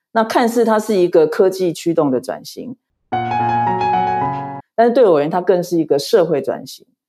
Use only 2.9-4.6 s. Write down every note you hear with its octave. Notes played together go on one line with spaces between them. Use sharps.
A#2 F#5
G#5
A#2
G#5
F#3 A#5
G#5
F#3 F#5
G#5
C#3 B5